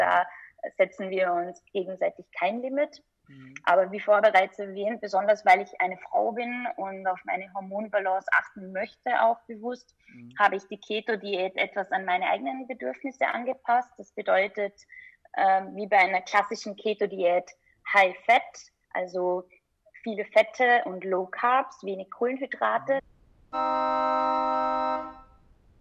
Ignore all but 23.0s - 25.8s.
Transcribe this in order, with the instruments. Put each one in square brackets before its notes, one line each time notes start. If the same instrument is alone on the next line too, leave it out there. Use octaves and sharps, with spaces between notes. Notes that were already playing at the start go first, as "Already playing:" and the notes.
[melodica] C4 D#4 E6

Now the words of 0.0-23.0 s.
Da setzen wir uns gegenseitig kein Limit. Mhm. Aber wie vorher bereits erwähnt, besonders weil ich eine Frau bin und auf meine Hormonbalance achten möchte, auch bewusst, mhm. habe ich die Keto-Diät etwas an meine eigenen Bedürfnisse angepasst. Das bedeutet, äh, wie bei einer klassischen Keto-Diät, High Fat, also viele Fette und Low Carbs, wenig Kohlenhydrate.